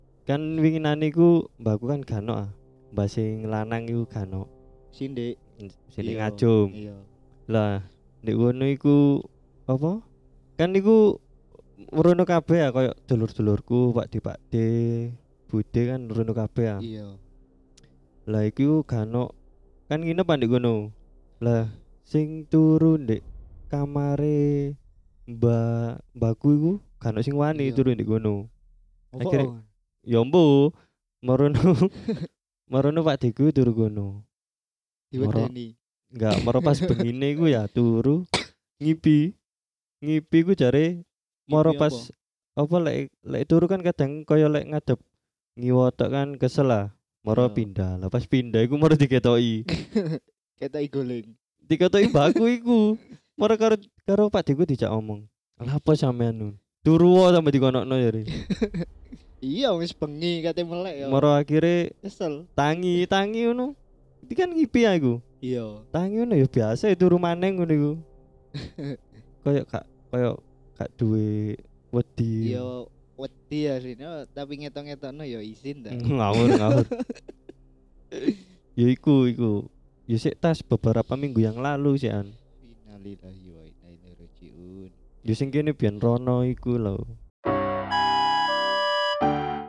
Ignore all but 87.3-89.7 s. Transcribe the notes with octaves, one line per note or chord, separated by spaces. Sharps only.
C2 G2 E4 C#5
G#5 B5 G#6
D5
D2 D3 G5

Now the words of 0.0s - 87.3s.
kan winginan iku mbakku kan gano ah. Mbak sing lanang iku gano sindik. Sini Iya, ngajum. Iya. Lah nek ngono iku apa? Kan iku merono kabeh ya koyo dulur-dulurku Pak D Pak D Bude kan merono kabeh ya iya. Lah iku gano kan nginep ah ndek kono lah sing turu ndek kamare mbak mbakku iku gano sing wani Iya. turu ndek kono apa? Akhirnya- ya mbo merono merono Pak D ku turu kono. Diwedeni. Enggak moro pas begini ku ya turu ngipi ngipi ku jare moro pas apa? lek lek turu kan kadang kaya lek ngadep ngiwotok kan kesel lah moro Iya. pindah. Lah pas pindah iku moro diketoki. Kita igoling diketoki baku iku. Moro karo karo Pak Diku dijak omong lah apa sampean? Nun turu wae sampe dikonokno jare iya wis bengi kate melek ya. Moro akhirnya kesel tangi tangi ngono. Iki kan ngipi aku iya. Tangi ngono ya biasa ya turu maneng ngono iku. Kaya gak kaya gak duwe wedi. Iya wedi ya sih no, tapi ngetok-ngetokno ya izin dah ngawur ngawur. Ya iku iku. Ya sik tas beberapa minggu yang lalu sih an. Innalillahi wa inna ilaihi rajiun. Ya sing kene biyen rono iku lho.